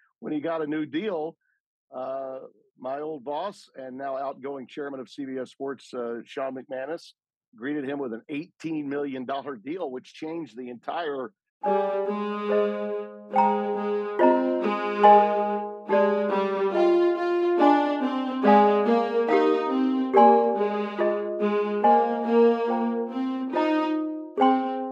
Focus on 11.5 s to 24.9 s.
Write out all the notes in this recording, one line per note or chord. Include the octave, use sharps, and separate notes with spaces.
G3 G#4 D5 G#5
G#3
G#4 C5 D#5
G#3 C5 G5 A#5
G#3
C4 F4 C5 D#5 A#5
G#3
A#4 D#5 G#5 C6
G#3 D#4 G4 D5
G3
F4 G#4 D#5 G5
F4
D4 G#4 D#5 G#5 C6
C4
G#3 G#4 D5 F5 G#5
A#3
D#4 G4 A#4 F5
C4
A#3 G4 A#4 D5 G#5 C6
G#3
F4 G#4 D#5
G#3
A#3 C5 D#5 G#5 C6
A#3
F4 C5 G5 A#5
C4
D#4 F4 C5 D#5 A#5
C4 G#4 C5 G5 C6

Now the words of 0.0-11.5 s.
when he got a new deal, uh, my old boss and now outgoing chairman of CBS Sports, uh, Sean McManus, greeted him with an $18 million deal, which changed the entire